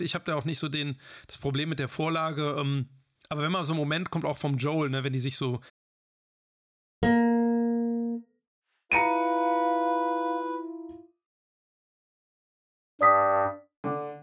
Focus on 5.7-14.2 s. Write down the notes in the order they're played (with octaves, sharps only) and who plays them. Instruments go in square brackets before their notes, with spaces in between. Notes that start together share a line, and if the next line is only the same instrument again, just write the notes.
[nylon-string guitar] A#3
[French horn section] E4 F4 [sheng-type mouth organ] B4 [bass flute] F5 [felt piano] A#5 C#7 D#7
[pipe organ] G2 [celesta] D5 D#6 B6
[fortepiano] D3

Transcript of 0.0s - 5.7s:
Ich habe da auch nicht so den, das Problem mit der Vorlage. Ähm, aber wenn mal so ein Moment kommt, auch vom Joel, ne, wenn die sich so,